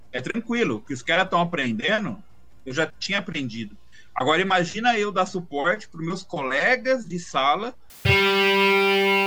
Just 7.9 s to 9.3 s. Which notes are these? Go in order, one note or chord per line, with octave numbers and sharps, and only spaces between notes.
G3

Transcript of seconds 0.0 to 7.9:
é tranquilo, que os caras estão aprendendo, eu já tinha aprendido. Agora imagina eu dar suporte para meus colegas de sala